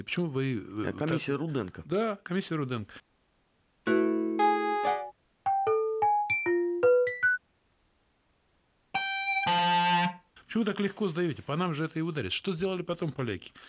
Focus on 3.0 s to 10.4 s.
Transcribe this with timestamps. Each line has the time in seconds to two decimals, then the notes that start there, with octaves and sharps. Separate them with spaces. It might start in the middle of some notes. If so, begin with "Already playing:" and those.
3.87 A3 E4 F#4 B4
4.39 G#4 G#5
4.85 D5 F#5 G#5
5.46 G5
5.67 A4
6.02 G#5
6.30 D7
6.46 F4
6.83 B4
7.07 B6
7.23 F#6
8.95 G5
9.47 F3